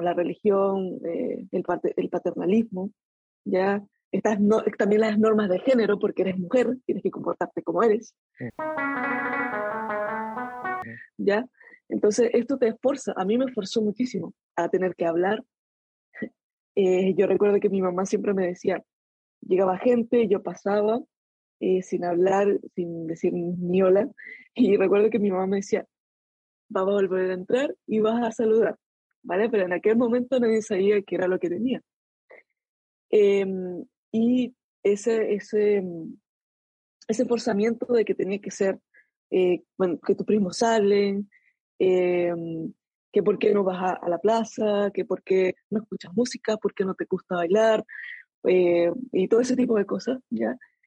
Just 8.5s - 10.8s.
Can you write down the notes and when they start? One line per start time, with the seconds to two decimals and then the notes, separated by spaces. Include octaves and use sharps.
8.59 D#4
8.77 C#4
8.96 B3
9.03 C#4
9.11 B3
9.18 C#4
9.25 B3
9.33 C#4
9.39 B3
9.53 G#3
9.71 A3
9.89 G#3
10.08 A3
10.36 B3
10.64 F#4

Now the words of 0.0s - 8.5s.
la religión, eh, el, el, paternalismo, ya, estas no, también las normas de género, porque eres mujer, tienes que comportarte como eres,